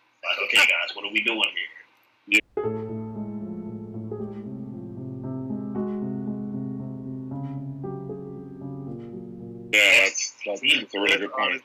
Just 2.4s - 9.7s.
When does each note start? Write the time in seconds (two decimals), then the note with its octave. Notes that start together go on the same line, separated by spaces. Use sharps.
2.57 G#4
2.63 A2 A4
2.89 A2
3.15 G#3
3.41 F3
3.67 A2
3.94 A2
4.11 G#4
4.20 G#3 G4
4.46 C3
4.72 F3
4.97 C3
5.23 C3
5.50 G#3
5.75 G#3 F#4
6.01 C3
6.27 G#3
6.53 C3
6.79 C3
7.05 C3
7.31 C#3
7.58 C#3
7.84 F#3 G4
8.09 C#3 G#4
8.35 F#3
8.61 C#3
8.87 A#2
9.13 F#3
9.39 A#2